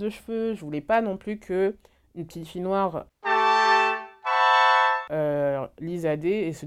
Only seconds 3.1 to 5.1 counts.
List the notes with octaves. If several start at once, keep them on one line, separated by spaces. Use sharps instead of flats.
A3 G4 A5
C5 E5 F#5 A5 B5 C#6